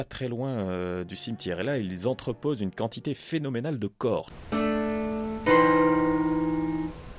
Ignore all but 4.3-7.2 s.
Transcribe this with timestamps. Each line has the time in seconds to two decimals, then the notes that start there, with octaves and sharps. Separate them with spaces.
4.52 A3 D4
5.46 E3 D#4 B4 C5